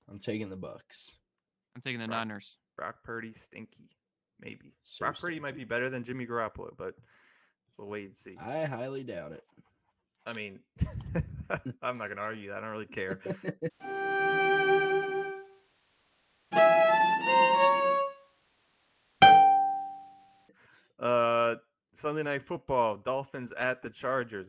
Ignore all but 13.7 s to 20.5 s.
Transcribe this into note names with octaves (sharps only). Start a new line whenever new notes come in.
G4 G5
E5 G#5
A5
C5 A#5
C#5
G5